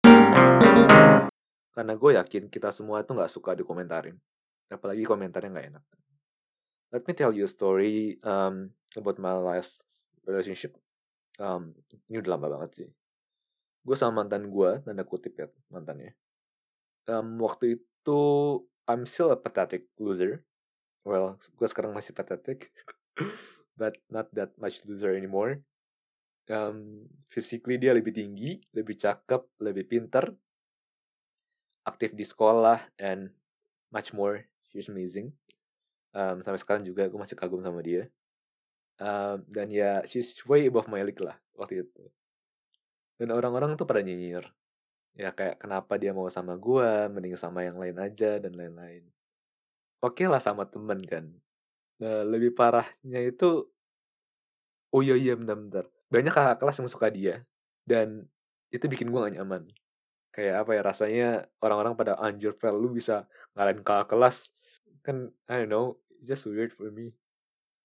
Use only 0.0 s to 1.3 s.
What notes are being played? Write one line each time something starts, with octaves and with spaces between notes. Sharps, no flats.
G#2 G3 A#3 C#4 G4 A#4
C2 C3 F3
C#2 C#3 G3 A#3
A#3
C#2 C3 D#3 G#3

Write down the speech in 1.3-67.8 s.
karena gue yakin kita semua tuh nggak suka dikomentarin apalagi komentarnya nggak enak let me tell you a story um, about my last relationship. Um, ini udah lama banget sih. Gue sama mantan gue, tanda kutip ya mantannya. Um, waktu itu I'm still a pathetic loser. Well, gue sekarang masih pathetic, but not that much loser anymore. Um, physically dia lebih tinggi, lebih cakep, lebih pinter, aktif di sekolah, and much more. She's amazing um, sampai sekarang juga gue masih kagum sama dia um, dan ya she's way above my league lah waktu itu dan orang-orang tuh pada nyinyir ya kayak kenapa dia mau sama gue mending sama yang lain aja dan lain-lain. Oke okay lah sama temen kan. Nah, lebih parahnya itu oh iya iya bentar-bentar banyak kakak kelas yang suka dia dan itu bikin gue gak nyaman. Kayak apa ya rasanya orang-orang pada anjir fel lu bisa ngalahin kakak kelas. Kan I don't know it's just weird for me.